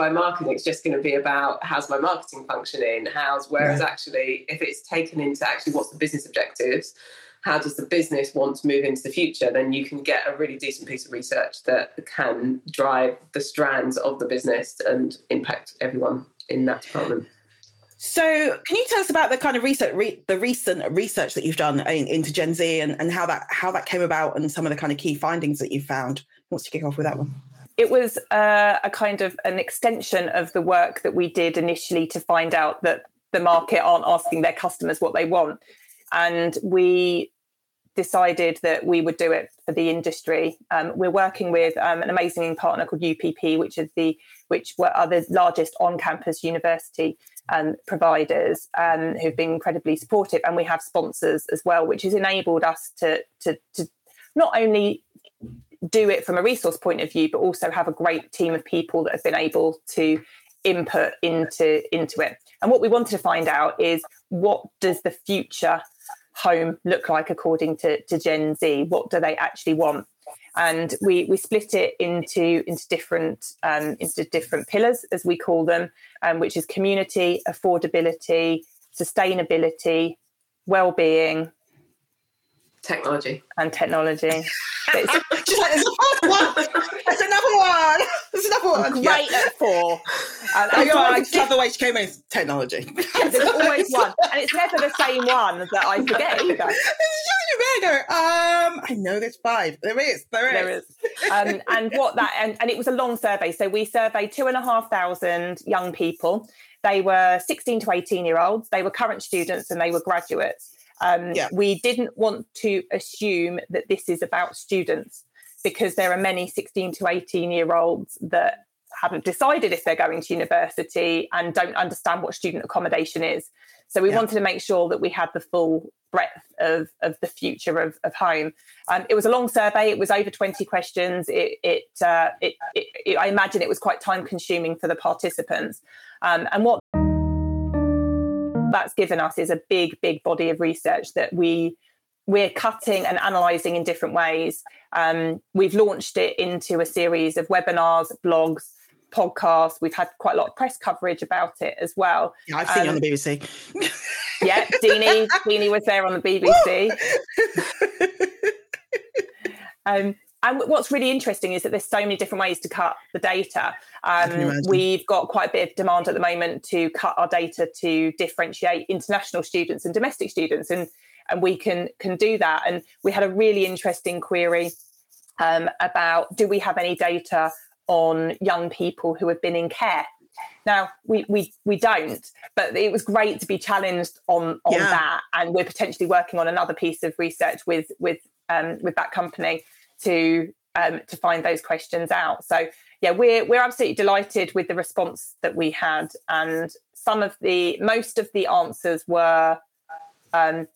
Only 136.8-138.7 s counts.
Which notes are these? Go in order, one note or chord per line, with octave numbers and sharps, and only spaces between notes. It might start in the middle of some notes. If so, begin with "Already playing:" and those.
D#2 D#3 G3 D#4 D#5
D4 D5
D#3 A#3 A#4